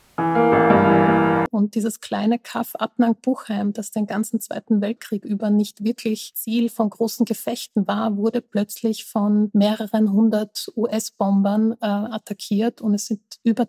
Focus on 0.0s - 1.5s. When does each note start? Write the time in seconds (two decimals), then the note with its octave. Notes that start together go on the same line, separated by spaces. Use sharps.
0.18 E3
0.35 A#3
0.52 A1
0.70 G2
0.87 E3
1.05 A#3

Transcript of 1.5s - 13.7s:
Und dieses kleine Kaff Adnang-Buchheim, das den ganzen Zweiten Weltkrieg über nicht wirklich Ziel von großen Gefechten war, wurde plötzlich von mehreren hundert US-Bombern äh, attackiert und es sind über